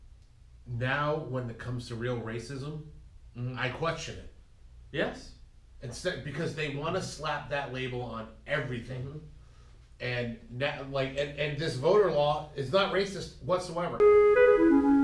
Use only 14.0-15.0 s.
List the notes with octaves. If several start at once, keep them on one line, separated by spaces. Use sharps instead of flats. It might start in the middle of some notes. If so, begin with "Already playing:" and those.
Already playing: G#4
B4
G#4
E4
C#4
C#4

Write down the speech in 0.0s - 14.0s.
Now, when it comes to real racism, Mhm. I question it. Yes. Instead, because they want to slap that label on everything. Mm-hmm. And now, like, and, and this voter law is not racist whatsoever.